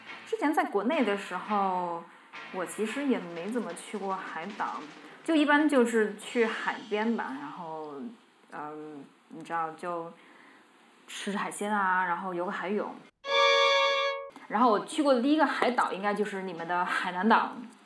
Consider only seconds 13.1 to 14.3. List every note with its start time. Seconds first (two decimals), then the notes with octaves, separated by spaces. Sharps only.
13.29 A#4 C#5 D6